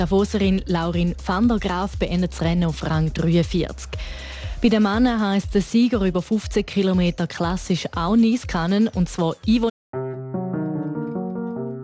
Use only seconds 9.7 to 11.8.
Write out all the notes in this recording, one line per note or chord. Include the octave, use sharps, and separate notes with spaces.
C3
C3
F#3
D#3
D3
A#3
F#3
A#3
C3